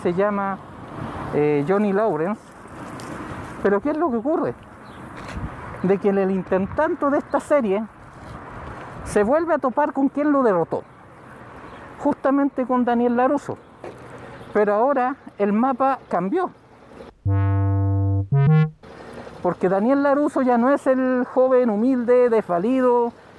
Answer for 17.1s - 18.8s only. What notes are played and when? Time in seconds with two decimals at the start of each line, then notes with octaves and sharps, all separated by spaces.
17.26 G2
18.32 C#3
18.47 D#3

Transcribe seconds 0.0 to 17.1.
se llama eh, Johnny Lawrence. Pero ¿qué es lo que ocurre? De que en el intentanto de esta serie se vuelve a topar con quien lo derrotó. Justamente con Daniel Laruso. Pero ahora el mapa cambió.